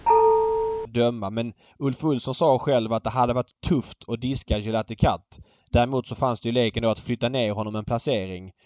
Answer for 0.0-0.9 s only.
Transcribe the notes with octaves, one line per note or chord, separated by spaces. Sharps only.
A4 A5 A#5